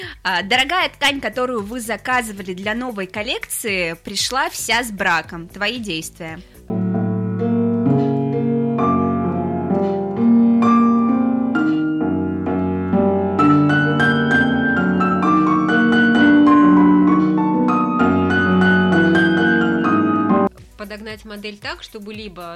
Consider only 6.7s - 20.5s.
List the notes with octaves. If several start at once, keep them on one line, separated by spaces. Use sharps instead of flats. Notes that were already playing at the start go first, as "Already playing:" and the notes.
Already playing: A2 F#3
A2
A#3
C#3
A#3
F#2 D6
F3
G3
A#2
A#2 D6
C4
D#3 F6
F#2
F#2
G3
D3 E6
F#6
A#3
G6
F2 G6
F#3 F6
E6
D#3 D6
C#6
A#3 F#6
F#6
G2 F#6
C6
F#3
B5
D#3 C#6
A5
B3
D#6
F#2 F6
F#6
F#3
F#6
E3 F#6
G6
A#3 F#6
F6
G#2 D#6
G3 C6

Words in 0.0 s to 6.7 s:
А, дорогая ткань, которую вы заказывали для новой коллекции, пришла вся с браком. Твои действия